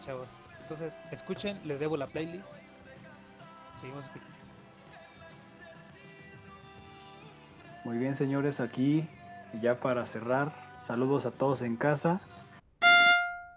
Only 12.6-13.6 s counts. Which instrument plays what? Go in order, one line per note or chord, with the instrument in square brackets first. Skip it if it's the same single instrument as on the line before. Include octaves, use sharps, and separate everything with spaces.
[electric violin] F5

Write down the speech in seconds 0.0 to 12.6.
chavos, entonces escuchen, les debo la playlist. Seguimos escuchando. Muy bien, señores, aquí ya para cerrar, saludos a todos en casa